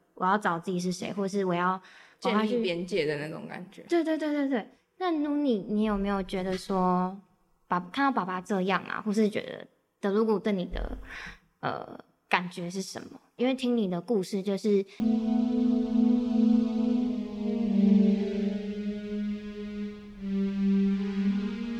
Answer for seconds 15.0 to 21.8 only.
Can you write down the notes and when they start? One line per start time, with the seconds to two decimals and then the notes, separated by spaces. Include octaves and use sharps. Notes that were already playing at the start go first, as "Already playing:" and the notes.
Already playing: A3 B3
16.19 A3 B3
16.55 A3 B3
16.91 G#3
17.26 G#3 A#3
17.63 G3 A3
17.98 G#3
19.07 G#3
20.15 G3
20.51 G3
20.87 G#3
21.23 G#3 A#3